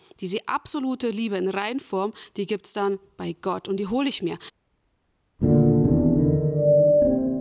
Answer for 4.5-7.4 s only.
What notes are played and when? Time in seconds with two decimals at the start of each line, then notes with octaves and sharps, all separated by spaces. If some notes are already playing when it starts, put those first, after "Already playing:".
5.42 D2 A#2 D3 D#3 D4
5.84 E1 E2 C3
6.17 D3 D#3
6.51 G1 D5
7.02 D#2 C3 C4 C#4